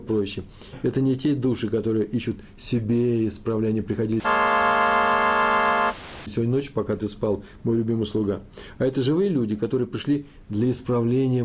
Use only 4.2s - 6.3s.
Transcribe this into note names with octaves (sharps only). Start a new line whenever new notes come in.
G#3 A#3 C#5 F5 A5 C6